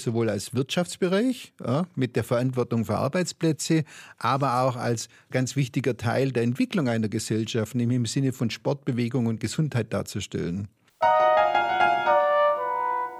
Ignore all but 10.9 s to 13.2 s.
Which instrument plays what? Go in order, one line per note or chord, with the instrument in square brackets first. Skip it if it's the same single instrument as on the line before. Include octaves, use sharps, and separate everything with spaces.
[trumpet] D#5 [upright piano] F#5 A#5
[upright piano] F#5 A#5
F5 G#5
F5 G#5
F#5
F5 G#5
[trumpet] D5 [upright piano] F#5 A#5
[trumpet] B4